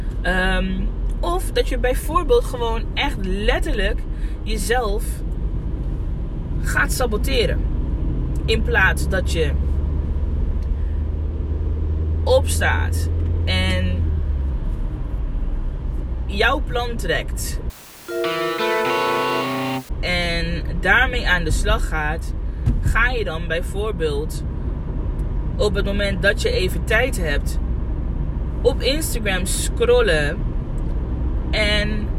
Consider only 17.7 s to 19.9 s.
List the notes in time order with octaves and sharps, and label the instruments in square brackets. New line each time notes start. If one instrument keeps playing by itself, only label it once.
[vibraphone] F4 A#4 E5
[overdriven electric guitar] E3
[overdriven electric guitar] A3 [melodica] A4 B4
[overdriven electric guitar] C3 C#5